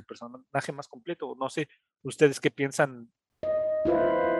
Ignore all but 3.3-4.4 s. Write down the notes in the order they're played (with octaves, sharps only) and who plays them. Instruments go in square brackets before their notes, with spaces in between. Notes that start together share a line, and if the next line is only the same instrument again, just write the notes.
[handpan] D#5
E4 F4 B4 C5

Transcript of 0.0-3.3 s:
el personaje más completo. No sé, ustedes qué piensan